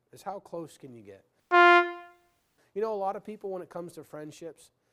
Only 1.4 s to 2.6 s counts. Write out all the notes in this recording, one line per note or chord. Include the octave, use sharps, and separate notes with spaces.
F4